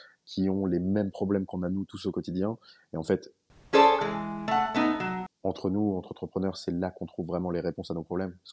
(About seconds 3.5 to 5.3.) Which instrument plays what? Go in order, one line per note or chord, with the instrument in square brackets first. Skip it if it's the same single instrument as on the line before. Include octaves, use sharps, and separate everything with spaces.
[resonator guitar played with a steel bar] C#4 G#4 A4 C5 D5
E3 G#3
A3 F#5
A3 B3 D#4
F#3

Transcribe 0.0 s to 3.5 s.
qui ont les mêmes problèmes qu'on a nous tous au quotidien. Et en fait,